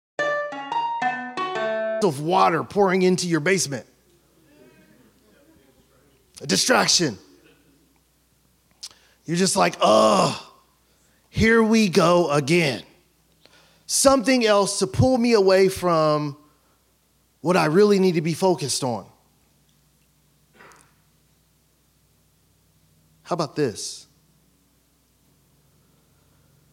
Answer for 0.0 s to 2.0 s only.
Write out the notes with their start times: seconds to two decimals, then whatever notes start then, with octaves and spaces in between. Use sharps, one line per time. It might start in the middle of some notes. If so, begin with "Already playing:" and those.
0.19 D5
0.52 C#4
0.72 A#5
1.02 B3
1.37 F#4
1.55 A3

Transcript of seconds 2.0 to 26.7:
of water pouring into your basement? A distraction. You're just like, oh, here we go again. Something else to pull me away from what I really need to be focused on. How about this?